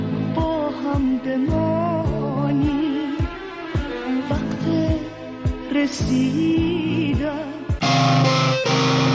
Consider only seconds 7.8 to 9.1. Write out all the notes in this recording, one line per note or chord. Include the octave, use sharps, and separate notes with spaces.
C3 D#3 C4 F5
C5
C3 D#3 C4 A#4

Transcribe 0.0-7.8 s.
با هم بمانی وقت رسیدن